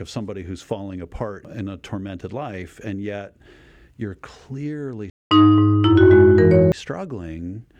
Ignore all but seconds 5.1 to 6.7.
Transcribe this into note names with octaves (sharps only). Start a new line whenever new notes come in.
G#2 D#4
G#2
F#2 E4
F#4
G#3 F#4
E3 A#4
C#5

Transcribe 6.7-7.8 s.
struggling.